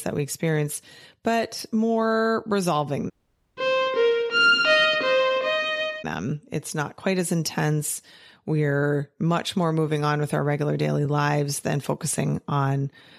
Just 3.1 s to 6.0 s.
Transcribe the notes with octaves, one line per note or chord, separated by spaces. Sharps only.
C5
A#4
F6
D#5
C5
D#5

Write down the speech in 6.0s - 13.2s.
them. It's not quite as intense. We're much more moving on with our regular daily lives than focusing on